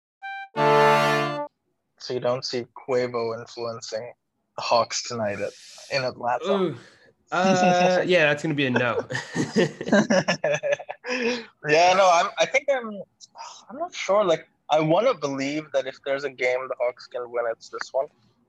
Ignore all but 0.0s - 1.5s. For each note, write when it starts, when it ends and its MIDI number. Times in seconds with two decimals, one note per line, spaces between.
0.23 0.43 79
0.57 1.34 50
0.57 1.34 57
0.57 1.34 65
0.57 0.96 69
0.57 1.36 74
0.57 1.36 81
1.06 1.43 62